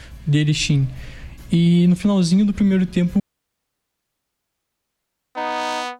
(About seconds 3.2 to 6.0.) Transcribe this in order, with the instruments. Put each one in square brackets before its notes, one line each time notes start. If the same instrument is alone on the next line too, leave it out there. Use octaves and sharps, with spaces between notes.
[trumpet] B3 [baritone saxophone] D#4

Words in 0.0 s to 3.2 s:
de Erechim. E no finalzinho do primeiro tempo